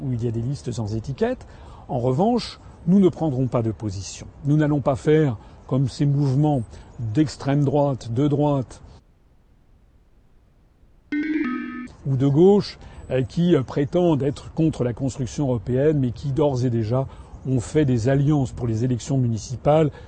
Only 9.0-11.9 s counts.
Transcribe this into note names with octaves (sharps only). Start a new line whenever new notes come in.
D4
D#4
E4
B3